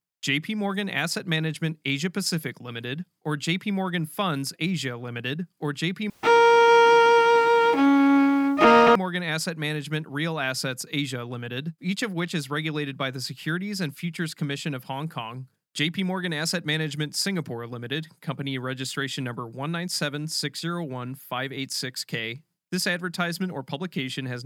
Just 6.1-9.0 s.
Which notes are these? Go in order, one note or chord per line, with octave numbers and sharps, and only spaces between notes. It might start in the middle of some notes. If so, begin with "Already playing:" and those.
A#4
C#4
A#3 D#5